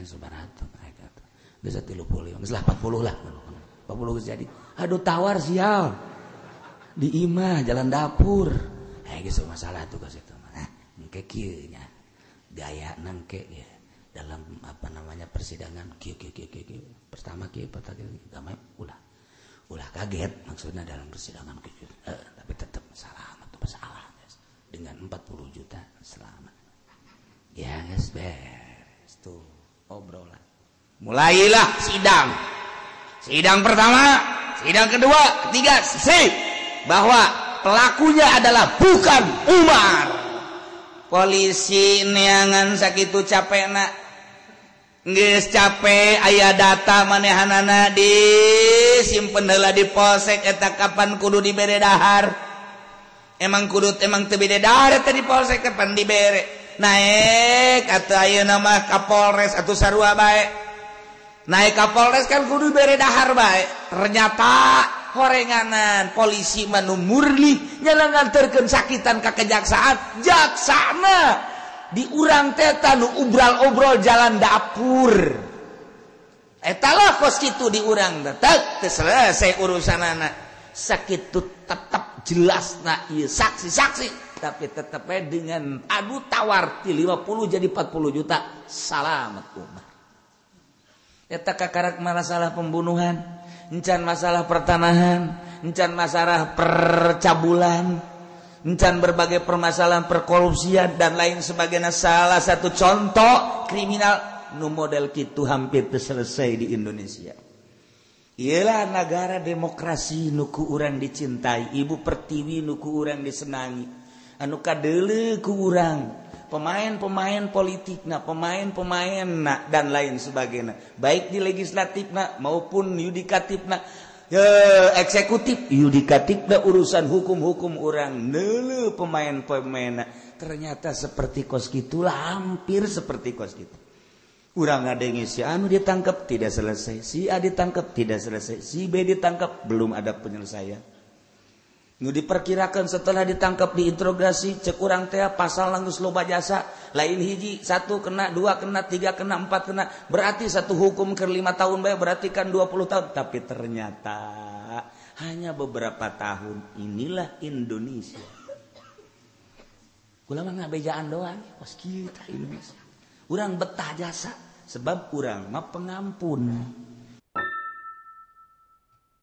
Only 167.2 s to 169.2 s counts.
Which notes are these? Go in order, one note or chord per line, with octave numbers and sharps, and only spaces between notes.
E6 A6